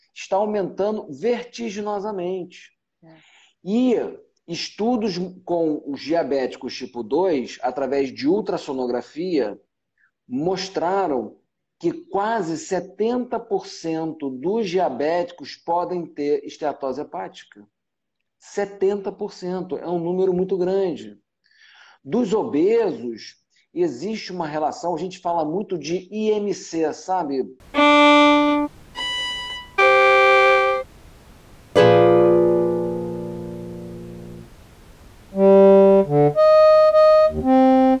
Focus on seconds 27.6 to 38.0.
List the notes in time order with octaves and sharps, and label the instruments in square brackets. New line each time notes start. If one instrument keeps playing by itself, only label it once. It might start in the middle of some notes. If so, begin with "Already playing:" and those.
[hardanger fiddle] D4
[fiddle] B5
[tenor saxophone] G4 [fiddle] C5
[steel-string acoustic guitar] A#2 F3 G#4 B4 D5
[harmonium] G3
D3
D#5
D#5
D#2
C4